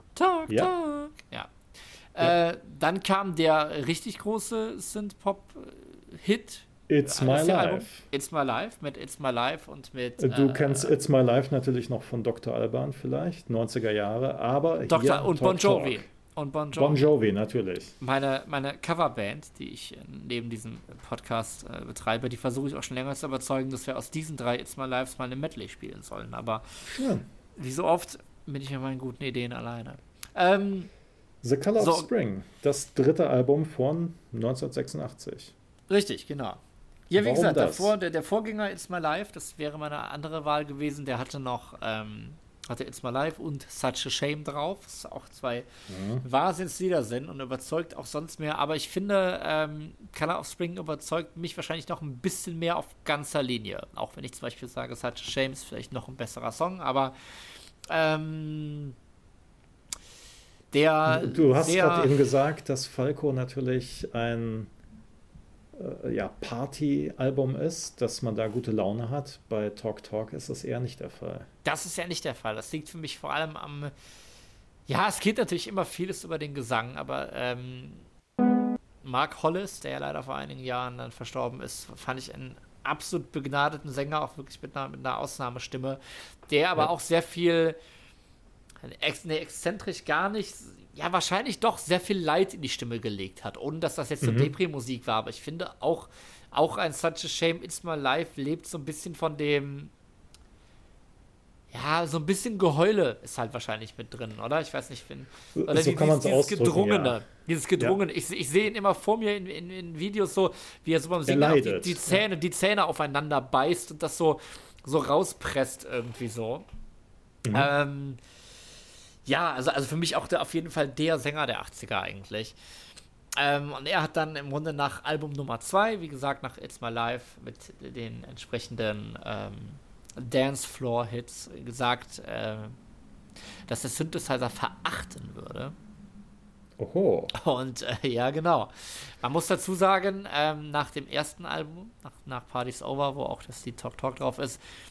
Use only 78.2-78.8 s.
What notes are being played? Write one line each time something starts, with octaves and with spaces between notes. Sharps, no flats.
G#3 B3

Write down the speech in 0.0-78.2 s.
Talk ja. Talk. Ja. ja. Äh, dann kam der richtig große Synth-Pop-Hit It's My Life. It's My Life mit It's My Life und mit. Du äh, kennst It's My Life natürlich noch von Dr. Alban vielleicht, 90er Jahre, aber. Dr. und Talk Bon Jovi. Talk. Und Bon Jovi. Bon Jovi, natürlich. Meine, meine Coverband, die ich neben diesem Podcast äh, betreibe, die versuche ich auch schon länger zu überzeugen, dass wir aus diesen drei It's My Lives mal eine Medley spielen sollen. Aber Schön. wie so oft bin ich mit meinen guten Ideen alleine. Ähm, The Color so, of Spring, das dritte Album von 1986. Richtig, genau. Ja, wie Warum gesagt, davor, der, der Vorgänger It's My Life, das wäre meine andere Wahl gewesen. Der hatte noch ähm, hatte It's My Life und Such a Shame drauf. Das auch zwei mhm. Wahnsinnslieder sind und überzeugt auch sonst mehr. Aber ich finde, ähm, Color of Spring überzeugt mich wahrscheinlich noch ein bisschen mehr auf ganzer Linie. Auch wenn ich zum Beispiel sage, Such a Shame ist vielleicht noch ein besserer Song, aber ähm, der. Du hast gerade eben gesagt, dass Falco natürlich ein äh, ja, Party-Album ist, dass man da gute Laune hat. Bei Talk Talk ist das eher nicht der Fall. Das ist ja nicht der Fall. Das liegt für mich vor allem am. Ja, es geht natürlich immer vieles über den Gesang, aber ähm,